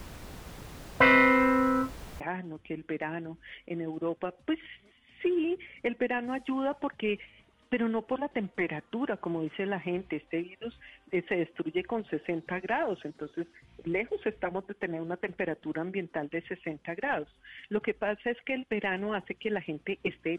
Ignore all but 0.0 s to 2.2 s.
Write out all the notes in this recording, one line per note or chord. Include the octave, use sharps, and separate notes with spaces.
C4 B4